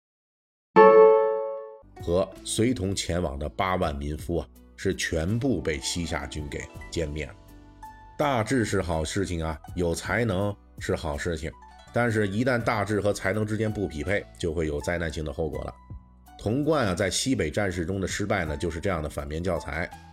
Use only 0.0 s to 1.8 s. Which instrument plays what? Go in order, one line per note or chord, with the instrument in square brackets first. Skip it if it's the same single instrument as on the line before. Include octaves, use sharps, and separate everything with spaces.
[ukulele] A4 C#5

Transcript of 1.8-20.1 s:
和随同前往的八万民夫啊，是全部被西夏军给歼灭了。大志是好事情啊，有才能是好事情，但是一旦大志和才能之间不匹配，就会有灾难性的后果了。童贯啊，在西北战事中的失败呢，就是这样的反面教材。